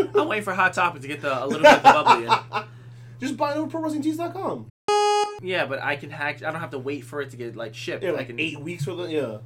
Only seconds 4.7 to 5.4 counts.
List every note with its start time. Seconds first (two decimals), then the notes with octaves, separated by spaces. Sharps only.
4.88 G#4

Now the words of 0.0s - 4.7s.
I'm waiting for Hot Topic to get the a little bit of the bubbly in. Just buy it over ProWrestlingTees.com.